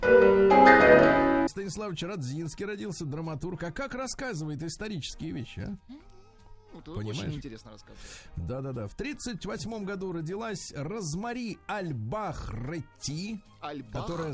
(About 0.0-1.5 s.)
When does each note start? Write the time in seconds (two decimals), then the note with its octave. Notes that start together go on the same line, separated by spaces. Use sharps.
0.03 G3 A#3 B4
0.22 G3
0.50 C4 E4 G#4 C#5
0.65 D#6 F#6 G6 A6 A#6 C7
0.79 D2 F#3 B3 E4 D#5 D#6
0.99 C#4 E4